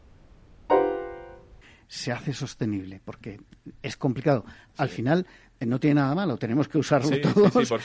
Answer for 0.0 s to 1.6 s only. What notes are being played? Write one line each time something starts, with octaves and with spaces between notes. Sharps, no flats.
F4 G4 B4 C5 F#5 A#5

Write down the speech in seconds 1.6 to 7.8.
se hace sostenible? Porque es complicado. Al final eh, no tiene nada malo, tenemos que usarlo todos,